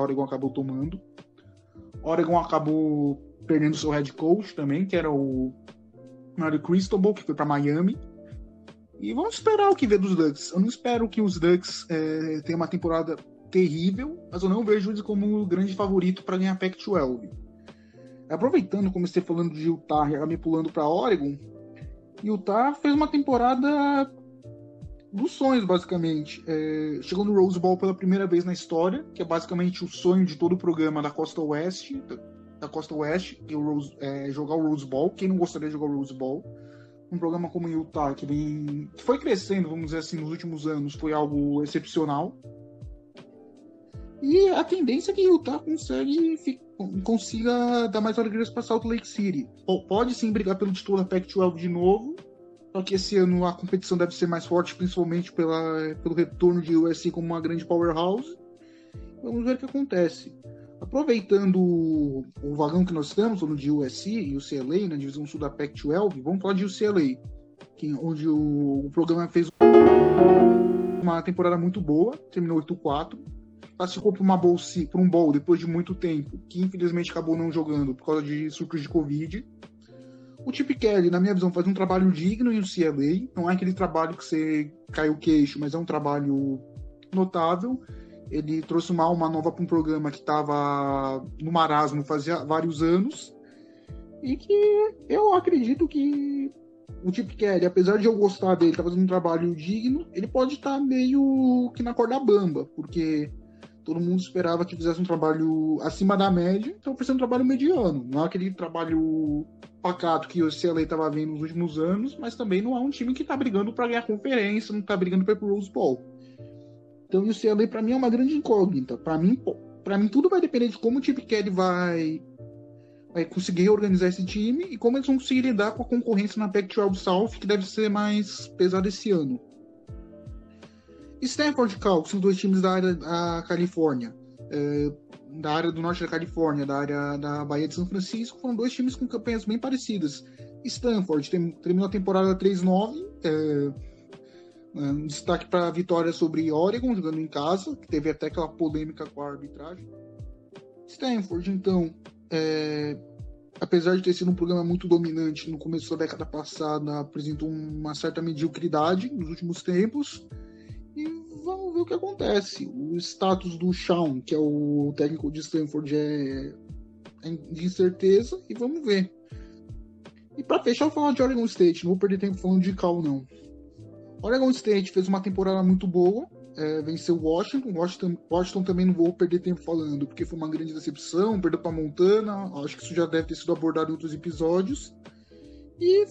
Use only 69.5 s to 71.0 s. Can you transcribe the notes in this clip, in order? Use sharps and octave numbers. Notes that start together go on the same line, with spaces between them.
A#3 F4 G#4
F4 G#4
D#2
D#4 F#4
D#3
F#3 F4
F#4
A#3 F4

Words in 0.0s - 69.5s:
a Oregon acabou tomando. Oregon acabou perdendo seu head coach também, que era o Mario Cristobal, que foi para Miami. E vamos esperar o que vê dos Ducks. Eu não espero que os Ducks é, tenham uma temporada terrível, mas eu não vejo eles como o grande favorito para ganhar Pac-12. Aproveitando, você falando de Utah e me pulando para Oregon, Utah fez uma temporada dos sonhos, basicamente. É, chegou no Rose Bowl pela primeira vez na história, que é basicamente o sonho de todo o programa da Costa Oeste, da, Costa Oeste, que é, o Rose, é, jogar o Rose Bowl. Quem não gostaria de jogar o Rose Bowl? Um programa como o Utah, que, vem, que foi crescendo, vamos dizer assim, nos últimos anos, foi algo excepcional. E a tendência é que Utah consegue, consiga dar mais alegrias para Salt Lake City. Pode sim brigar pelo título da Pac-12 de novo, só que esse ano a competição deve ser mais forte, principalmente pela, pelo retorno de USC como uma grande powerhouse. Vamos ver o que acontece. Aproveitando o, o vagão que nós estamos, falando de USC e UCLA, na divisão sul da Pac-12, vamos falar de UCLA, que, onde o, o programa fez